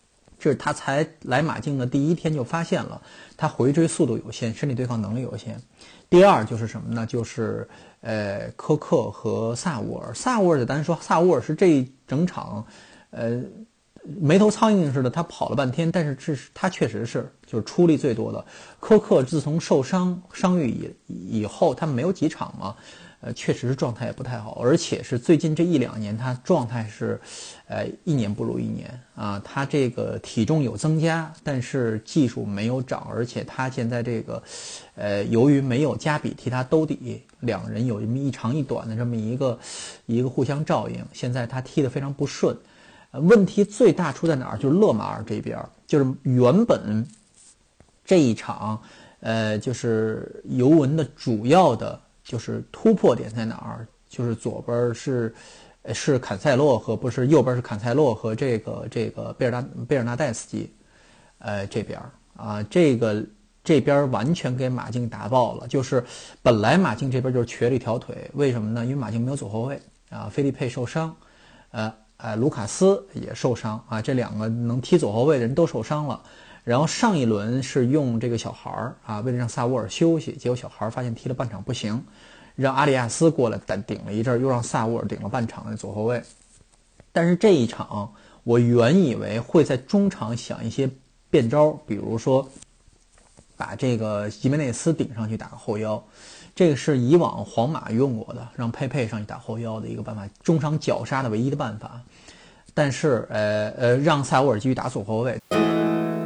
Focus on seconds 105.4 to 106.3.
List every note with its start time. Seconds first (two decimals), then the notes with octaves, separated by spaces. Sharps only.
105.51 E3 G#3 A3 F#4 D#5